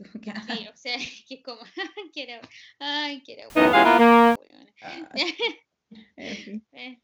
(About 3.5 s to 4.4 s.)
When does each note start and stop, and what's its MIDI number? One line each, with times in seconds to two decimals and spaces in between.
3.56 3.67 42
3.56 3.67 45
3.56 3.67 52
3.56 3.67 59
3.56 3.67 63
3.56 3.67 75
3.73 3.83 40
3.73 3.83 56
3.73 3.83 61
3.73 3.83 65
3.73 3.83 67
3.73 3.83 77
3.84 3.98 58
3.84 3.98 59
3.84 3.98 64
3.84 3.98 65
3.98 4.30 58